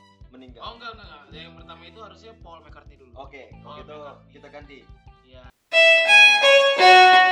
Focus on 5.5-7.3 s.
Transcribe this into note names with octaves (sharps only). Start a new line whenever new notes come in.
E5
G#5
C#5
F#4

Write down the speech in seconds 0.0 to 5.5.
meninggal. Oh enggak enggak enggak. Yang pertama itu harusnya Paul McCartney dulu. Oke, kalau Paul gitu McCartney. kita ganti. Ya.